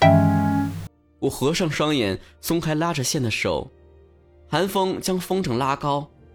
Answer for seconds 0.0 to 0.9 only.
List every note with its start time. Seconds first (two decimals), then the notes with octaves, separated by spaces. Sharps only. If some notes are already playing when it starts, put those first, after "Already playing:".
0.02 G2 D#3 E3 G#3 C#4 E5 G5